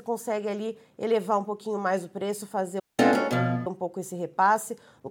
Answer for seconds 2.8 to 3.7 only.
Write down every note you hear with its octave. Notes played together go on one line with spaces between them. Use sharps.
G#3 B3 C4 D4 F4 A4
G#2 C#4
B2 F3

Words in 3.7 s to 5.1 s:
um pouco esse repasse. O